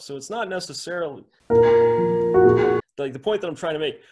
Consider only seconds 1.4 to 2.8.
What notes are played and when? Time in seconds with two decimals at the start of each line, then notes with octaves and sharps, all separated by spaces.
1.50 A#2 A#4
1.98 F3
2.34 F#4
2.45 A#2 G#4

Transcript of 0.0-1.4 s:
So it's not necessarily